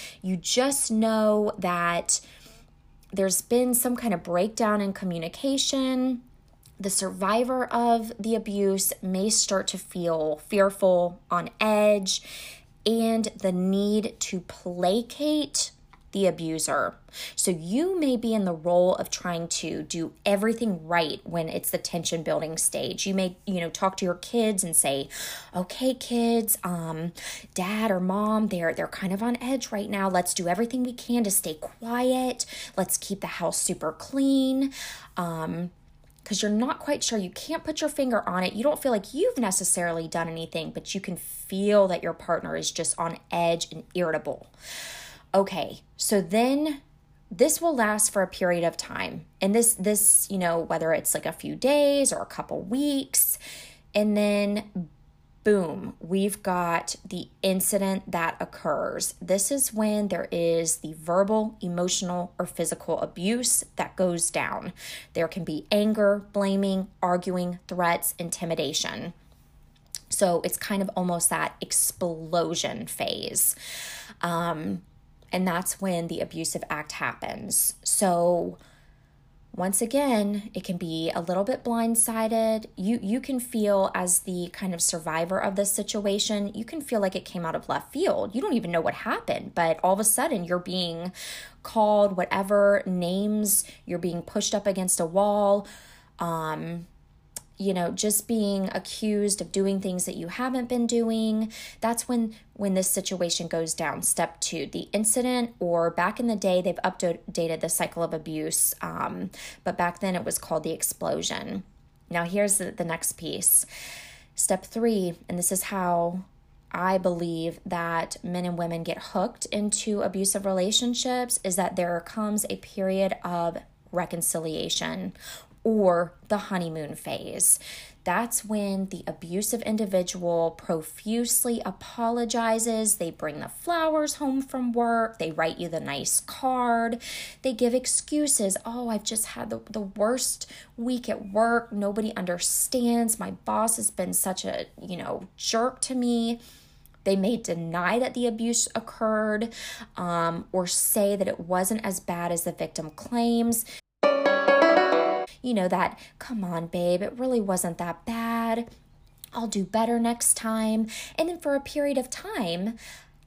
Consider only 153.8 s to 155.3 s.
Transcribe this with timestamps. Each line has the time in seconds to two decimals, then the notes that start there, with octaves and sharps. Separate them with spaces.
154.03 C#4 D5
154.26 G3 C#5
154.48 C#4 C#5
154.62 E4
154.69 G3
154.77 F#4
154.92 E3